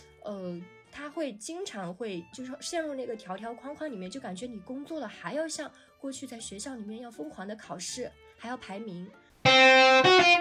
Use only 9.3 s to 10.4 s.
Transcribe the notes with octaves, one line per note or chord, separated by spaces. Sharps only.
C4
F#4
F4